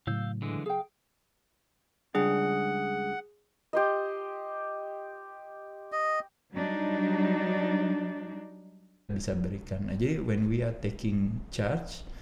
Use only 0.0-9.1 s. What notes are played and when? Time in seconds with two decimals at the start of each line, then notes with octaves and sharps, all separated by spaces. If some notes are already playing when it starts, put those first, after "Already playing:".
0.07 A2 C#3 F#3 F5 E6 G6
0.42 D3 E3 G#3
0.66 G#4 F5 G5
2.15 C#2 G3 D4 G#4 F#5
3.73 G4 C5 D#5
5.92 D#5
6.53 F#3 G3 D4 D#4